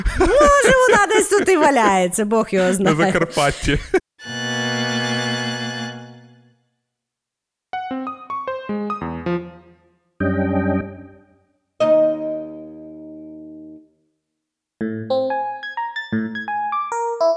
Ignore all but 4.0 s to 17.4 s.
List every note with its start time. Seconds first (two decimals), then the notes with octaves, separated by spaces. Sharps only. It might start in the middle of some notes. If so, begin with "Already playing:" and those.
4.25 B2 A#3 G#5 F#6 A6
7.73 F#5
7.91 C4
8.07 D#6
8.30 C#6
8.48 C5
8.69 G#3
8.90 D#6
9.01 E2
9.26 F3
10.20 F#2 G3 C#4 D4 D#5 G5
11.80 D#2 D#4 D#5
14.81 A2
15.10 C4
15.30 G#5
15.63 G#6
15.77 A#5
15.96 A6
16.13 A2
16.35 G#6
16.48 G#5
16.72 D6
16.92 A#4
17.21 E4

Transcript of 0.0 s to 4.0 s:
Може, вона десь тут і валяється, Бог його знає. На Закарпатті.